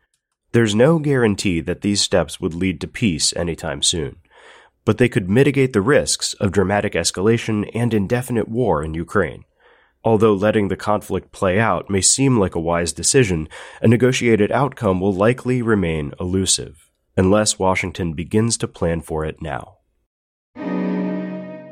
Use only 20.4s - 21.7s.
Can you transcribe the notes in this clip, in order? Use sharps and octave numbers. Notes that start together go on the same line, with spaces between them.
C#3 F#3 B3 D4 D#4
D#4